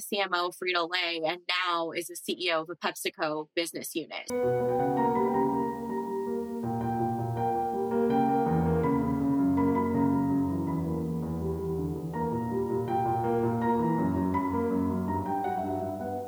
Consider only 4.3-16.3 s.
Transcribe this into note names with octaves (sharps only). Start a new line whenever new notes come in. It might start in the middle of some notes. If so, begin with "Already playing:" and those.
Already playing: B3 F#5
B2
B3
G5
C#3 F#5
A#3 A#5
G3 B5
G5
C#3 A#5
A#3
A#3
G3 A#5
G3
A#3
A#3
A#2 G5
A#2 G5
A#2
A#2
A#3 G5
A#3
G3
A#3
C#3 G5
A#3
E2
A#3
C#3 B5
C#3
C#3
F#2
A#3 B5
F#2 B5
C#3 A#5
F#2
F#2
E3
E2 B5
A#3
E2
E2
G3
E2
D3
E2
A#3 A#5
A#2
G3
A#2
A#2 G5
A#2
A#3
A#2
A#3 A#5
E3
F#2
F#2
F#2 B5
A#3
F#2
F#2
G2 A#5
G2 G5
F#3 F#5
E5
G2
E5
G2 E5
B3 F#5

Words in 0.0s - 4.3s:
CMO of Frito Lay and now is the CEO of a PepsiCo business unit.